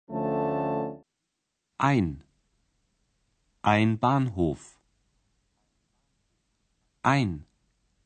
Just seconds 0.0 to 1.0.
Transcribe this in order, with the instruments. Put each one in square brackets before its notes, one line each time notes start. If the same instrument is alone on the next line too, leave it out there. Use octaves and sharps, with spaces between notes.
[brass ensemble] D2 D3 F3 A3 C#4 A5